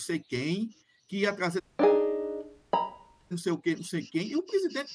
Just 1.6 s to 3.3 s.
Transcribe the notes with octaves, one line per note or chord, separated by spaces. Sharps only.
D4 D#4 G#4
A#5 B5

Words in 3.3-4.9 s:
não sei o quê, não sei quem, e o presidente